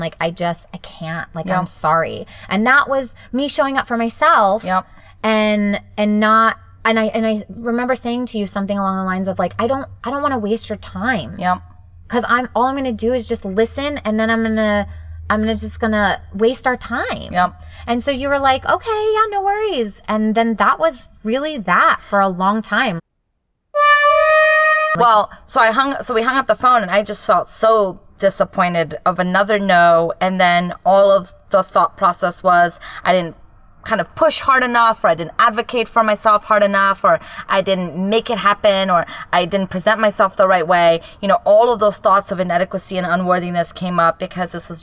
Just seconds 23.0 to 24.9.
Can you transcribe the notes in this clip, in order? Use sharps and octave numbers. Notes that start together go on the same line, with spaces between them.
D5
D#5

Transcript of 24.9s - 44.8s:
Like, Well, so I hung, so we hung up the phone, and I just felt so disappointed of another no. And then all of the thought process was I didn't kind of push hard enough, or I didn't advocate for myself hard enough, or I didn't make it happen, or I didn't present myself the right way. You know, all of those thoughts of inadequacy and unworthiness came up because this was